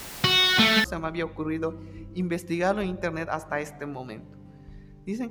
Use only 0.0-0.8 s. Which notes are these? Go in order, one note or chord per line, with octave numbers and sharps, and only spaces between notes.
F#4
A3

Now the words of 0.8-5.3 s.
se me había ocurrido investigarlo en internet hasta este momento. Dicen